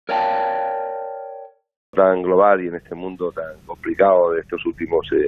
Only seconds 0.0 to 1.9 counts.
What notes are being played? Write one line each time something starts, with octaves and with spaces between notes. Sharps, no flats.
A#4 C#5 D5 F5 G5 A5